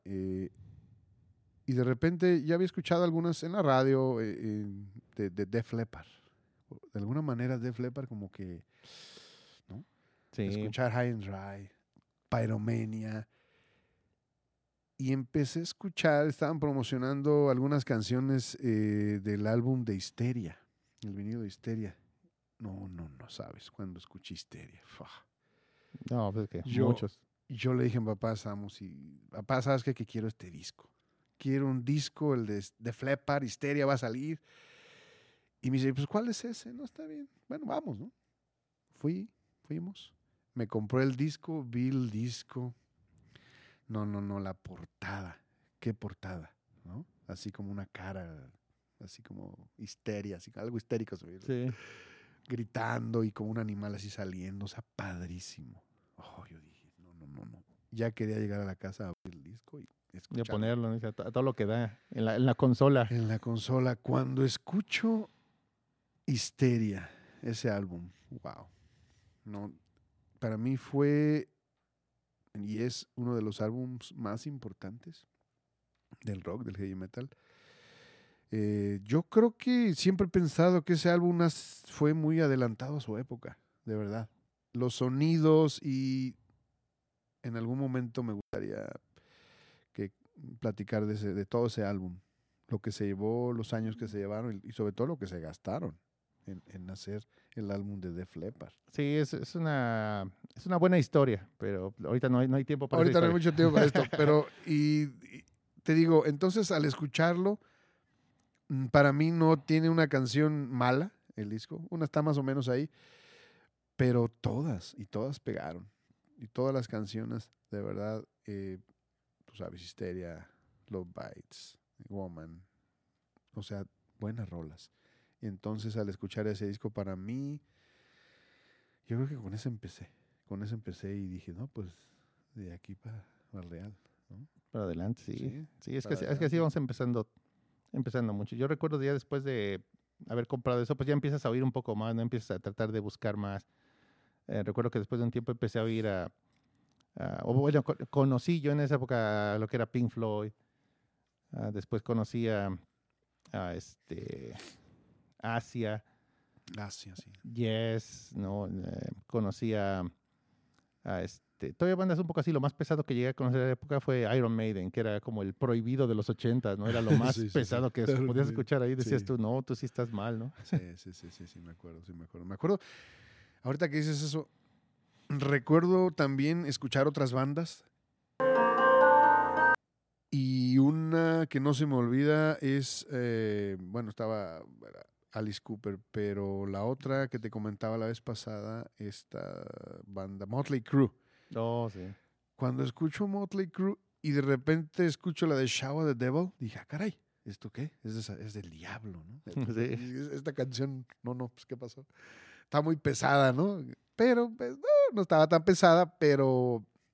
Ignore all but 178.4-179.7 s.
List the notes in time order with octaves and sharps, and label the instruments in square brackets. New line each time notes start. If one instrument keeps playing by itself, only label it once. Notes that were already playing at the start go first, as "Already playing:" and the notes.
Already playing: [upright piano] F2 D3 [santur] C4
[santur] A#3
C4
D4
D#4
D#4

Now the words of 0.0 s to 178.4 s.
eh, y de repente ya había escuchado algunas en la radio eh, de, de Def Leppard. De alguna manera Def Leppard como que Sí, escuchar High and Dry, Pyromania. y empecé a escuchar, estaban promocionando algunas canciones eh, del álbum de Histeria, el venido de Histeria. No, no, no sabes cuando escuché Histeria. Fua. No, pues es que Yo- muchos. Yo le dije a mi papá, Samus, y papá, ¿sabes qué? Que quiero este disco. Quiero un disco, el de, de Flepar, Histeria va a salir. Y me dice, pues, ¿cuál es ese? No, está bien. Bueno, vamos, ¿no? Fui, fuimos. Me compró el disco, vi el disco. No, no, no, la portada. ¿Qué portada? ¿No? Así como una cara, así como histeria, así, algo histérico. Sí. Gritando y como un animal así saliendo, o sea, padrísimo. Oh, yo dije, no, no, no, no. Ya quería llegar a la casa a abrir el disco y escucharlo. ponerlo, ¿no? O sea, to- a todo lo que da en la, en la consola. En la consola, cuando escucho Histeria, ese álbum, wow. No, para mí fue y es uno de los álbums más importantes del rock, del heavy metal. Eh, yo creo que siempre he pensado que ese álbum fue muy adelantado a su época, de verdad. Los sonidos y en algún momento me gustaría que platicar de, ese- de todo ese álbum, lo que se llevó, los años que se llevaron y, sobre todo lo que se gastaron en, en hacer el álbum de Def Leppard. Sí, es, es una es una buena historia, pero ahorita no hay, no hay tiempo para Ahorita no hay mucho tiempo para esto, pero y, y te digo, entonces al escucharlo, para mí no tiene una canción mala el disco, una está más o menos ahí, pero todas y todas pegaron y todas las canciones de verdad, eh, tú sabes, Histeria, Love Bites, Woman, o sea, buenas rolas. Y entonces al escuchar ese disco para mí, yo creo que con eso empecé, con eso empecé y dije, no, pues de aquí para el Real. ¿no? Para adelante, sí. Sí, Sí, es, que, así- es que así adelante. vamos empezando, empezando mucho. Yo recuerdo ya después de haber comprado eso, pues ya empiezas a oír un poco más, no empiezas a tratar de buscar más. Eh, recuerdo que después de un tiempo empecé a oír a, a- o bueno, co- conocí yo en esa época lo que era Pink Floyd. Ah, después conocí a, a este Asia, Ah, sí. Yes, no, Eh, conocí a, a este, todavía bandas un poco así, lo más pesado que llegué a conocer en la época fue Iron Maiden, que era como el prohibido de los 80, ¿no? Era lo más Sí, sí, sí. pesado que podías escuchar ahí, decías sí. tú, no, tú sí estás mal, ¿no? Sí, sí, sí, sí, sí, me acuerdo, sí, me acuerdo. Me acuerdo, ahorita que dices eso, recuerdo también escuchar otras bandas